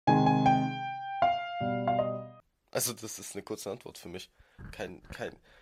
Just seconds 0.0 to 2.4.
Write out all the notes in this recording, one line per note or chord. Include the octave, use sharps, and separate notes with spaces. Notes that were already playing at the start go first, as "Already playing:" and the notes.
C3 D#3 G#3 G#5
G#5
G5
F5
B2 G3
F5
D#5